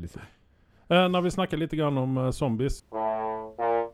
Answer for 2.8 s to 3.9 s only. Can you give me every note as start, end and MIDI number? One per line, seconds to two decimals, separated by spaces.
2.93 3.48 45
3.59 3.80 46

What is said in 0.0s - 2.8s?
ærlig si. Uh, når vi snakker litt grann om zombies,